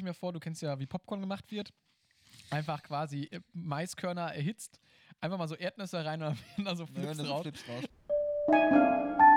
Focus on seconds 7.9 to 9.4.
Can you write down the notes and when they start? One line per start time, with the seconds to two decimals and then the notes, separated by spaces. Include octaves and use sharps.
8.10 D5
8.48 D#4 E5 G#5
8.71 C4 D4 F5
9.19 G5 A5 A6